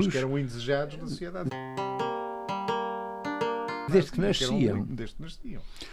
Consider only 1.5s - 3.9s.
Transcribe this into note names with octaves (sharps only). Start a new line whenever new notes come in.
C3
G3
A#3
G3
A#3
D4
A#3
F4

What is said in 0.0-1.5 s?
Etc, que, eram, indesejados da sociedade.